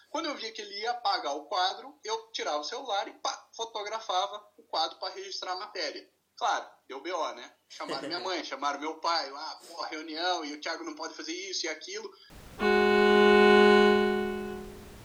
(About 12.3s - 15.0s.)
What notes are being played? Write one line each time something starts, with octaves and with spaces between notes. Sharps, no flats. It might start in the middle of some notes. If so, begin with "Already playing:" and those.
G#3 F#4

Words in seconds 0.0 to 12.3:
Quando eu via que ele ia apagar o quadro, eu tirava o celular e pá, fotografava o quadro para registrar a matéria. Claro, deu BO, né? Chamaram minha mãe, chamaram meu pai, ah, pô, reunião, e o Thiago não pode fazer isso e aquilo.